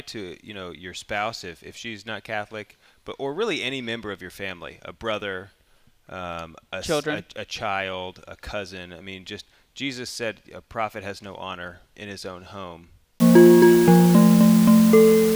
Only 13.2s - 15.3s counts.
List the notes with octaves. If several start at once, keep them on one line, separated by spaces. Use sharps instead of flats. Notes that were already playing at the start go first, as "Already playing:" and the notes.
Already playing: F3 A#3 C5
F4
F4
F3
A3
A3
A3
A4